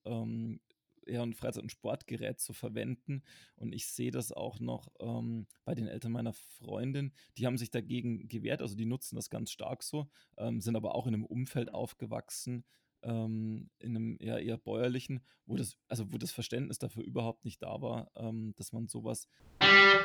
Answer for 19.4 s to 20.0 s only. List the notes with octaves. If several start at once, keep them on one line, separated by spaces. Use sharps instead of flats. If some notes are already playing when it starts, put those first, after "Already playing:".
G3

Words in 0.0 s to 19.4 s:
ähm, eher ein Freizeit- und Sportgerät zu verwenden. Und ich sehe das auch noch ähm, bei den Eltern meiner Freundin. Die haben sich dagegen gewehrt, also die nutzen das ganz stark so, ähm, sind aber auch in einem Umfeld aufgewachsen, ähm, in einem eher, eher bäuerlichen, wo das, also wo das Verständnis dafür überhaupt nicht da war, ähm, dass man sowas